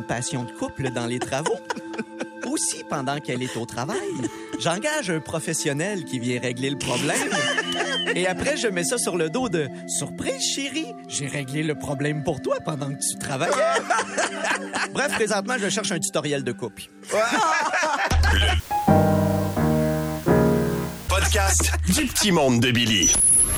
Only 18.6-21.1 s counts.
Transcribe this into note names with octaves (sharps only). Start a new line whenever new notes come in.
G#5
G1 G2 D#3 G5
D#2 D#3
D#2 C#3 F3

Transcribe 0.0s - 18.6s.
passion de couple dans les travaux? Aussi, pendant qu'elle est au travail, j'engage un professionnel qui vient régler le problème. Et après, je mets ça sur le dos de Surprise, chérie, j'ai réglé le problème pour toi pendant que tu travaillais. Bref, présentement, je cherche un tutoriel de couple. Le